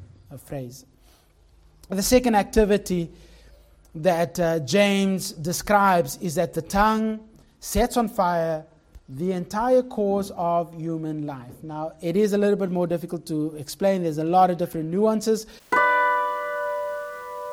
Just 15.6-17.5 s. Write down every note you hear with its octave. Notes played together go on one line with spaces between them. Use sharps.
B4 D5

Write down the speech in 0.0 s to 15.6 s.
a, a phrase. The second activity that uh, James describes is that the tongue sets on fire the entire course of human life. Now, it is a little bit more difficult to explain. There's a lot of different nuances.